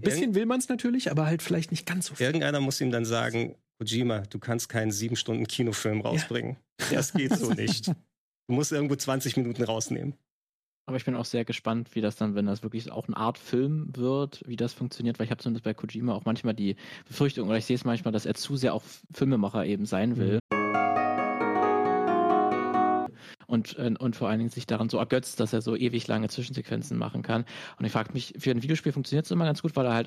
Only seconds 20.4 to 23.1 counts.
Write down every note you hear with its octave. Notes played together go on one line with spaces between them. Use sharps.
G#2 C#5
B3 F5
B3 D#5
G#2 C#5
G#2 A#4
F#4
B3 G#4
F#3 F#4
G#2 F4
G#2 F#4
B3 F#4
G#2 F#4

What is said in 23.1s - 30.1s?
mhm. Und, äh, und vor allen Dingen sich daran so ergötzt, dass er so ewig lange Zwischensequenzen machen kann. Und ich frage mich, für ein Videospiel funktioniert es immer ganz gut, weil er halt